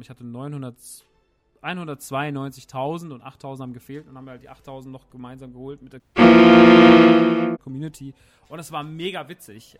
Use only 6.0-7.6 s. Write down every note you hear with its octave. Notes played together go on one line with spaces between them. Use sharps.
E3 F3 A#3